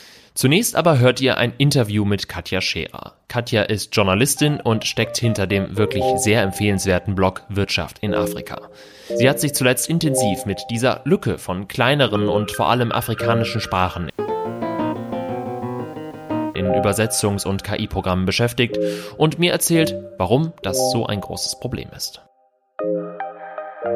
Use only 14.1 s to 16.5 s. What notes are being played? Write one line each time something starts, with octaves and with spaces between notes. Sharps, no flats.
G#4
F3 A4
A#2
F3 E4
A#2 D#4
A#2 C4
F3 C4
B2
B2
B2
D#3
D#3
D#3
A#2 D#4